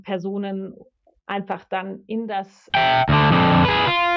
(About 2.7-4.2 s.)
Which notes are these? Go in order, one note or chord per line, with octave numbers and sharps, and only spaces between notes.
E5 G5
D2 D3
F2 D3
G#4 B4
F4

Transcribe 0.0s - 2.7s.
Personen einfach dann in das